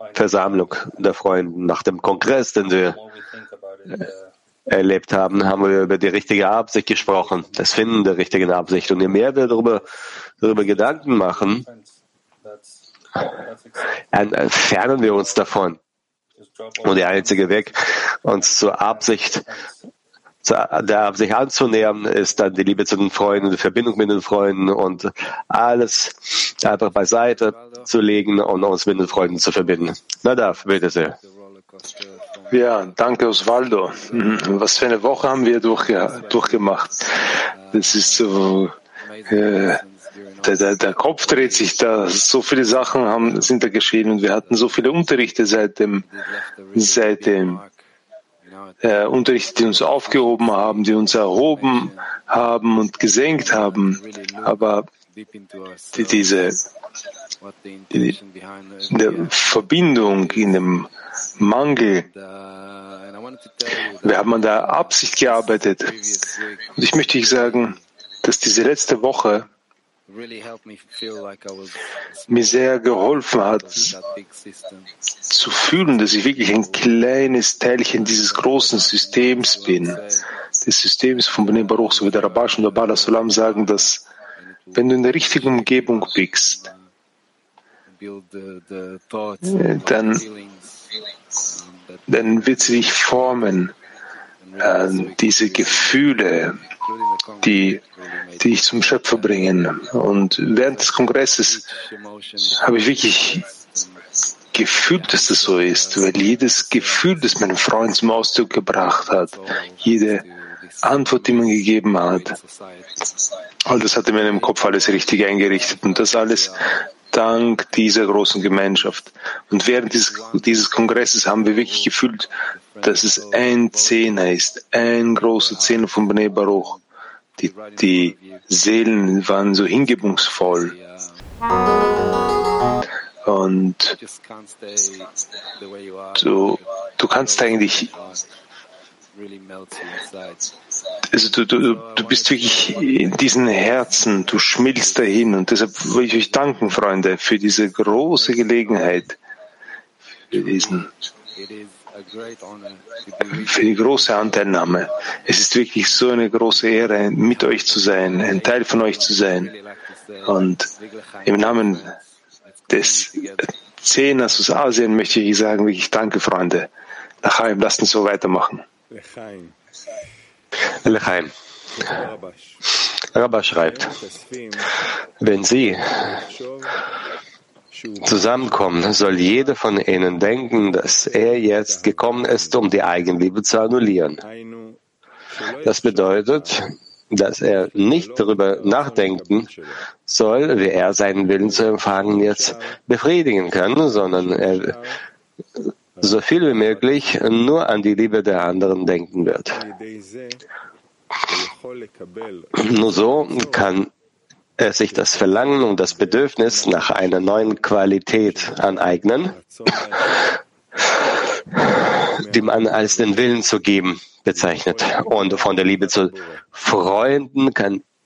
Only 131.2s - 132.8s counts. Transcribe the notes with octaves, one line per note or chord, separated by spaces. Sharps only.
A#3
F#2 B3
G#3
G#3
F#2
B3 C#4
G#4
F#3 G#4
B2 G#3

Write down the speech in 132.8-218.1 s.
Und du, du kannst eigentlich also du, du, du bist wirklich in diesen Herzen, du schmilzt dahin und deshalb will ich euch danken, Freunde, für diese große Gelegenheit, für diesen, für die große Anteilnahme. Es ist wirklich so eine große Ehre, mit euch zu sein, ein Teil von euch zu sein. Und im Namen des Zehners aus Asien möchte ich sagen, wirklich danke, Freunde. Lachaim, lasst uns so weitermachen. Lechaim. Rabba schreibt, wenn Sie zusammenkommen, soll jeder von ihnen denken, dass er jetzt gekommen ist, um die Eigenliebe zu annullieren. Das bedeutet, dass er nicht darüber nachdenken soll, wie er seinen Willen zu empfangen jetzt befriedigen kann, sondern er so viel wie möglich nur an die Liebe der anderen denken wird. Nur so kann er sich das Verlangen und das Bedürfnis nach einer neuen Qualität aneignen, die man als den Willen zu geben bezeichnet. Und von der Liebe zu Freunden kann